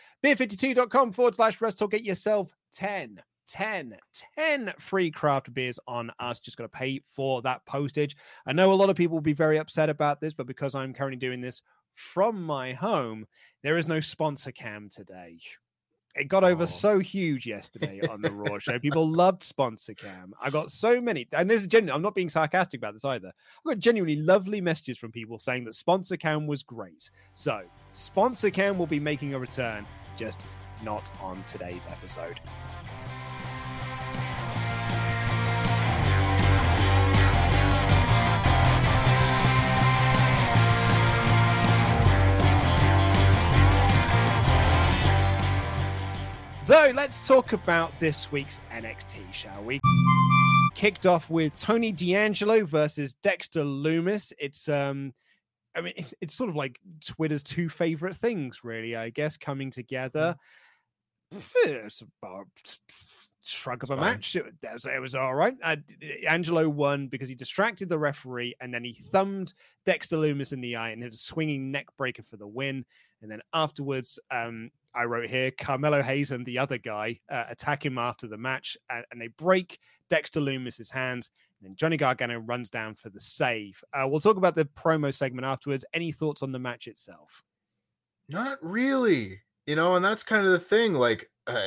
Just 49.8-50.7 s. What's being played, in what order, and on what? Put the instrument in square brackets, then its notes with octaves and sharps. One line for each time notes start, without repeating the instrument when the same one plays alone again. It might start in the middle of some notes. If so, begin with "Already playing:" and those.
[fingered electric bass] C3 F3 B3 [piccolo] D6
[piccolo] C6
D6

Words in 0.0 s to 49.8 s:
beer52.com forward slash wrestletalk, get yourself 10 10 10 free craft beers on us just got to pay for that postage i know a lot of people will be very upset about this but because i'm currently doing this from my home there is no sponsor cam today it got over oh. so huge yesterday on the Raw show. People loved Sponsor Cam. I got so many, and this is genuine. I'm not being sarcastic about this either. I got genuinely lovely messages from people saying that Sponsor Cam was great. So, Sponsor Cam will be making a return, just not on today's episode. So let's talk about this week's NXT, shall we?